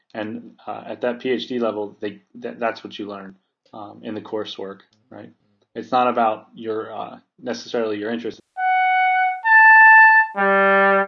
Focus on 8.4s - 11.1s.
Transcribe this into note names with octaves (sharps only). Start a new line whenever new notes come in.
F#5
A5
G3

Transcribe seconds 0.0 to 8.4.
And uh, at that PhD level, they that, that's what you learn um, in the coursework, right? It's not about your uh, necessarily your interest.